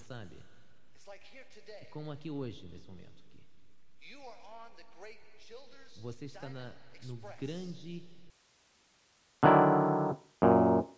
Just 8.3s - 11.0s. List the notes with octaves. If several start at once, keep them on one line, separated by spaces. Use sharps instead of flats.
D3 D#3 F#3 E4 D5
F#2 A#2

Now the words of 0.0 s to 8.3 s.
sabe, é como aqui hoje, nesse momento aqui. Você está na, no grande